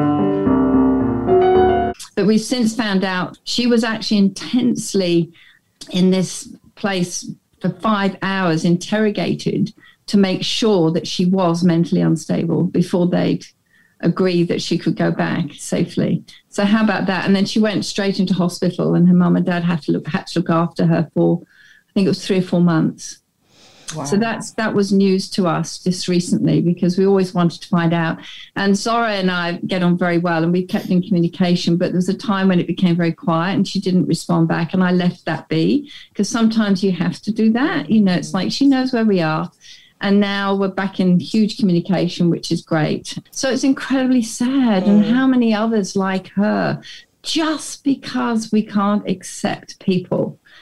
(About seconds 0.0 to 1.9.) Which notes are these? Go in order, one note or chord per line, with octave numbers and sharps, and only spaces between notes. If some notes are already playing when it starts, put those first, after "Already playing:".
Already playing: D3
G3
C2
C2
A#2
F#3 F5
F#5
D2 F#5
F5